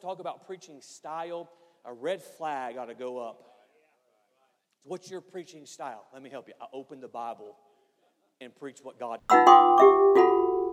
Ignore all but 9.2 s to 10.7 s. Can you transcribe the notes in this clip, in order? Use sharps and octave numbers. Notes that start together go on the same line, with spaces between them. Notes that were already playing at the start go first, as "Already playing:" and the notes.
D#4 F4 B4 F#5 B5 E6
F4 F#5 G5 C6 D6 D#6
G4 E5 D6
F4 F#4 A4 F#5 B5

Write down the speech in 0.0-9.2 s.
to talk about preaching style, a red flag ought to go up. What's your preaching style? Let me help you. I open the Bible and preach what God